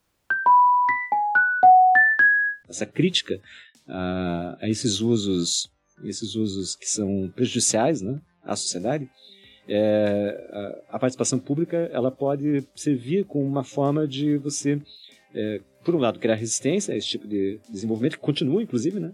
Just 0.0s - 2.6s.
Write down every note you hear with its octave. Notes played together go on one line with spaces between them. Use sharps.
G6
B5
B6
G#5
F#6
F#5
A6
G#6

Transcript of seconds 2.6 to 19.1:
Essa crítica a, a esses usos, esses usos que são prejudiciais, né? À sociedade. É, a, a participação pública ela pode servir como uma forma de você é, por um lado, criar resistência a esse tipo de desenvolvimento, que continua, inclusive, né?